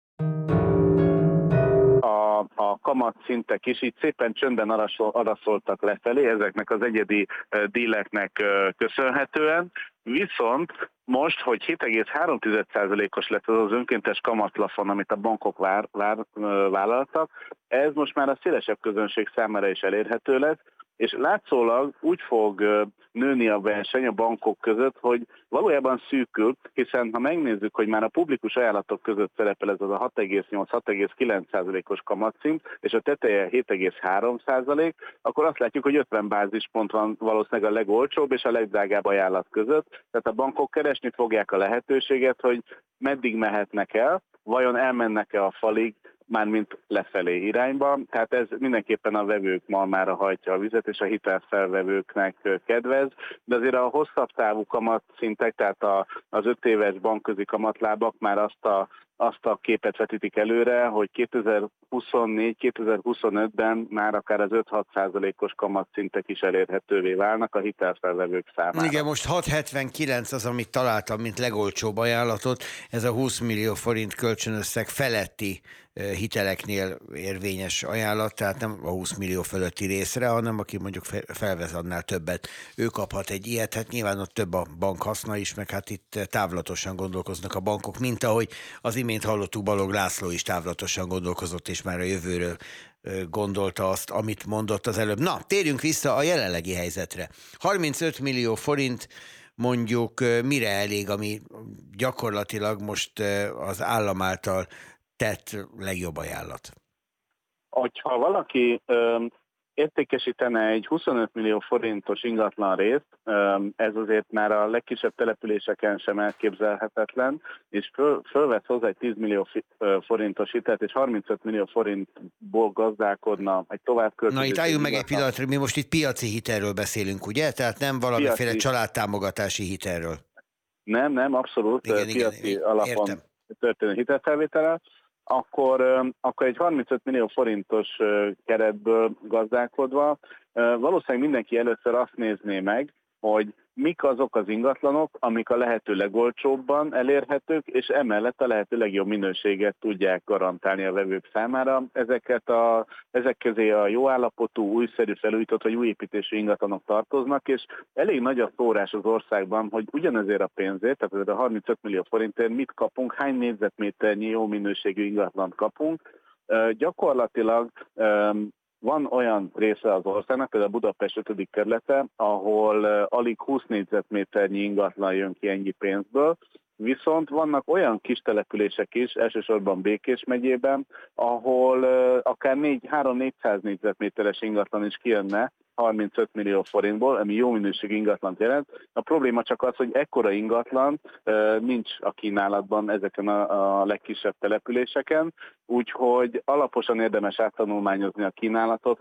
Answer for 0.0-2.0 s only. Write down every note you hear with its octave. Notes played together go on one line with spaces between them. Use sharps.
D#3
A1 D2 G2 A#2 F3
A1 F4 C#5
D#3
E1 D2 C3 F3 B4 D#5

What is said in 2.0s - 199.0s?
a, a kamatszintek is így szépen csöndben araszoltak lefelé ezeknek az egyedi díleknek köszönhetően, viszont most, hogy 7,3%-os lett az az önkéntes kamatlafon, amit a bankok vár, vár, vállaltak, ez most már a szélesebb közönség számára is elérhető lesz, és látszólag úgy fog nőni a verseny a bankok között, hogy valójában szűkül, hiszen ha megnézzük, hogy már a publikus ajánlatok között szerepel ez az a 6,8-6,9%-os kamatszint, és a teteje 7,3%, akkor azt látjuk, hogy 50 bázispont van valószínűleg a legolcsóbb és a legdrágább ajánlat között, tehát a bankok keresni fogják a lehetőséget, hogy meddig mehetnek el, vajon elmennek-e a falig, mármint lefelé irányba. Tehát ez mindenképpen a vevők malmára hajtja a vizet, és a hitelfelvevőknek kedvez, de azért a hosszabb távú kamatszintek, tehát a, az öt éves bankközi kamatlábak már azt a azt a képet vetítik előre, hogy 2024-2025-ben már akár az 5-6 százalékos kamatszintek is elérhetővé válnak a hitelfelvevők számára. Igen, most 679 az, amit találtam, mint legolcsóbb ajánlatot. Ez a 20 millió forint kölcsönösszeg feletti hiteleknél érvényes ajánlat, tehát nem a 20 millió fölötti részre, hanem aki mondjuk felvez annál többet, ő kaphat egy ilyet. Hát nyilván ott több a bank haszna is, meg hát itt távlatosan gondolkoznak a bankok, mint ahogy az imént hallottuk Balog László is távlatosan gondolkozott, és már a jövőről gondolta azt, amit mondott az előbb. Na, térjünk vissza a jelenlegi helyzetre. 35 millió forint mondjuk mire elég, ami gyakorlatilag most az állam által tett legjobb ajánlat? Hogyha valaki értékesítene egy 25 millió forintos ingatlan részt, ez azért már a legkisebb településeken sem elképzelhetetlen, és föl, fölvesz hozzá egy 10 millió forintos hitelt, és 35 millió forintból gazdálkodna egy tovább Na itt álljunk meg egy pillanatra, mi most itt piaci hitelről beszélünk, ugye? Tehát nem valamiféle piaci... családtámogatási hitelről. Nem, nem, abszolút igen, piaci igen, alapon értem. történő hitelfelvételel akkor, akkor egy 35 millió forintos keretből gazdálkodva valószínűleg mindenki először azt nézné meg, hogy mik azok az ingatlanok, amik a lehető legolcsóbban elérhetők, és emellett a lehető legjobb minőséget tudják garantálni a vevők számára. Ezeket a, ezek közé a jó állapotú, újszerű felújított vagy új építésű ingatlanok tartoznak, és elég nagy a szórás az országban, hogy ugyanezért a pénzért, tehát ez a 35 millió forintért mit kapunk, hány négyzetméternyi jó minőségű ingatlant kapunk, gyakorlatilag van olyan része az országnak, például Budapest 5. kerülete, ahol alig 20 négyzetméternyi ingatlan jön ki ennyi pénzből, Viszont vannak olyan kis települések is, elsősorban Békés megyében, ahol akár 3-400 négyzetméteres ingatlan is kijönne, 35 millió forintból, ami jó minőségű ingatlant jelent. A probléma csak az, hogy ekkora ingatlan nincs a kínálatban ezeken a, legkisebb településeken, úgyhogy alaposan érdemes áttanulmányozni a kínálatot,